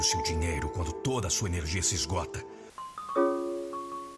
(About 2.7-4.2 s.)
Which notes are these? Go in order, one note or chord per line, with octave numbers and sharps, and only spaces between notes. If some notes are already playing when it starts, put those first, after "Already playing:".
C6
D#6
C#6
C#4 F4 G#4 C#5 D#6
C#6
C#6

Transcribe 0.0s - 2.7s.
seu dinheiro, quando toda a sua energia se esgota.